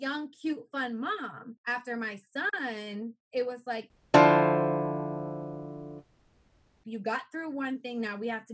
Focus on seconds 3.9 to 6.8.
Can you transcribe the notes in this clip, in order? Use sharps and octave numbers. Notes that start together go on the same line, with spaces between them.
D3 F3 E4 C5